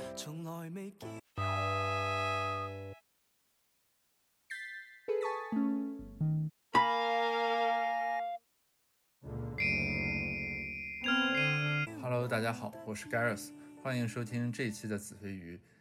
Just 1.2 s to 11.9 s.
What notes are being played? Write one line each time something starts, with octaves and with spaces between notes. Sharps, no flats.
G2 E5 G#5 D#6
G6 A6 B6 C7
G#4 A4 B4
G#5 A5 C#6 D#6 A6 B6
A3 C#4
G1
D#3
A#3 A#4 F5 G#5 B5 A#6
C#2 A#2 D3
F#1 D2 C7 D7 D#7
B3 C4 F6 G#6 F7
D3 C7 D#7